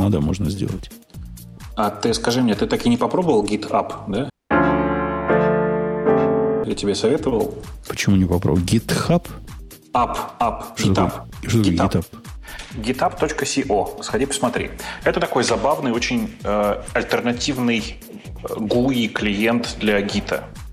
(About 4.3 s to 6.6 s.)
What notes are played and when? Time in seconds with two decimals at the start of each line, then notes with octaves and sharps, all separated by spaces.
4.50 D2 D3 F3 C#4 F4
5.28 D3 F3 A3 D4 F4
6.05 F2 D3 A3 C#4 G4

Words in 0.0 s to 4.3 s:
надо, можно сделать. А ты скажи мне, ты так и не попробовал GitHub, да?